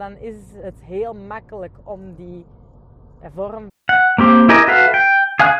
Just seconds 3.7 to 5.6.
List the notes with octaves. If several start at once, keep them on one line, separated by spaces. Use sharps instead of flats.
F#5
A#3 C4 G4
E4 G4 G#4 A#4 D#5
F#4 A4 B4 E5 F5
G5
G#4 F5 G#5 F#6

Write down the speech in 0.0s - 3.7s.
dan is het heel makkelijk om die vorm